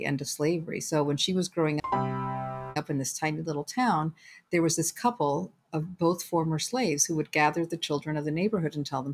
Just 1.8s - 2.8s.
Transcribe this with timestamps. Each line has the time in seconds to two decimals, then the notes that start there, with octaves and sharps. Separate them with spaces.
1.84 C6
1.92 C3 G3 G5 B5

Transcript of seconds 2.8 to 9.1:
up in this tiny little town, there was this couple of both former slaves who would gather the children of the neighborhood and tell them